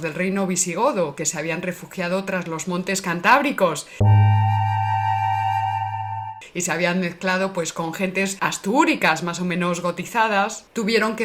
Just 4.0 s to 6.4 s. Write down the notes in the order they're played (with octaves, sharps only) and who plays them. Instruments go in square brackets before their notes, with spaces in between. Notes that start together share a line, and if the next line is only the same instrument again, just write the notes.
[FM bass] G#2 [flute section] G5 A5 A#5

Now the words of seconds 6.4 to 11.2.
y se habían mezclado pues con gentes astúricas más o menos gotizadas, tuvieron que